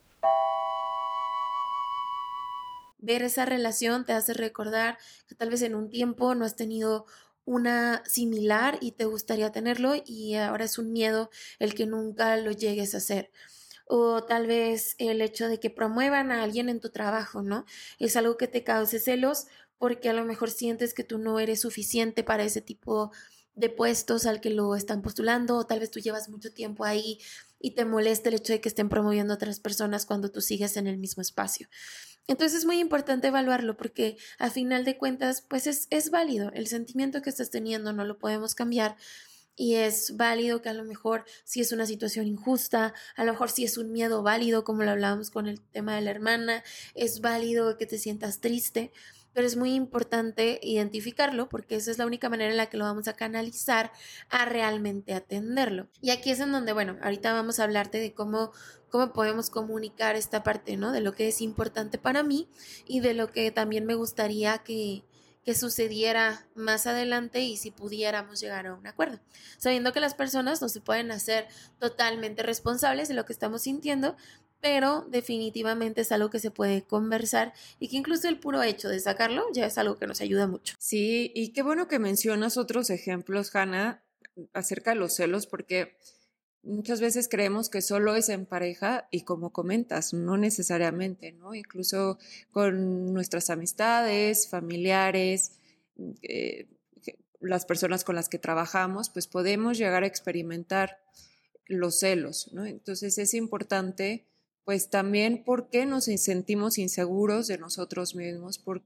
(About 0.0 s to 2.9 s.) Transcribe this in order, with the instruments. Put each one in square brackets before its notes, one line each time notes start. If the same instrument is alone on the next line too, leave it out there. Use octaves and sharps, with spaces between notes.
[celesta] E5 G5 [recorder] B5 [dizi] C#6